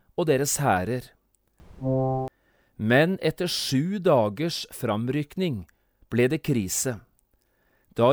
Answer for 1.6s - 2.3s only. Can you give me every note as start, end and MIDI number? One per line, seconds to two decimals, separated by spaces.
1.80 2.22 48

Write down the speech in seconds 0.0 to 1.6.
og deres hærer.